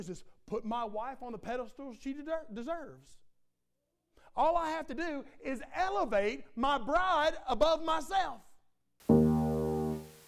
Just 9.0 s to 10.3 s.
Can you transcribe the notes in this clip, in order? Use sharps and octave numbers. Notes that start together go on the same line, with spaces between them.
D#2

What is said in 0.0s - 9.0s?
just put my wife on the pedestal she deserves. All I have to do is elevate my bride above myself.